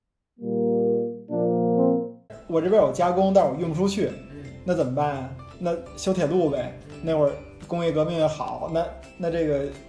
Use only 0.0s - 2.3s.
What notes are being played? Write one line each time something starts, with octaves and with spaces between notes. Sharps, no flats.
A#2 G3 A#3
A#2 F3 A#3 D4
C4